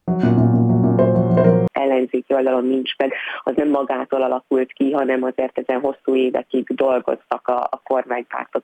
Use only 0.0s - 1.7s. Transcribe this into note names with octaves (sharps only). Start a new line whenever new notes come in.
F#3
A#2
A#2
A#2
F#3
A#2
F#3 C5
F#3
F#3
C5
F#3 A#4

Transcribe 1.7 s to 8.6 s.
ellenzéki oldalon nincs meg, az nem magától alakult ki, hanem azért ezen hosszú évekig dolgoztak a, a kormánypártok,